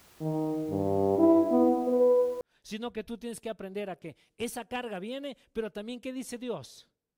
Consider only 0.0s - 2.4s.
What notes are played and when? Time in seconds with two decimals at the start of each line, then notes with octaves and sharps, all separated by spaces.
0.21 D#3
0.70 G2
1.18 E4
1.51 B3
1.87 B4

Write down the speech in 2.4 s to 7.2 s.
sino que tú tienes que aprender a que esa carga viene, pero también, ¿qué dice Dios?